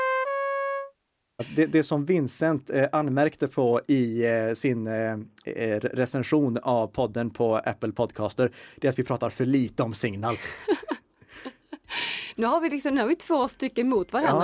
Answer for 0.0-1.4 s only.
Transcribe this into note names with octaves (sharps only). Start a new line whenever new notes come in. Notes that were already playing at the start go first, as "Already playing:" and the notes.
Already playing: C5
C#5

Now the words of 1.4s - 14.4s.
att det, det som Vincent eh, anmärkte på i sin recension av podden på Apple Podcaster, det är att vi pratar för lite om Signal. Nu har vi liksom, nu har vi två stycken mot varandra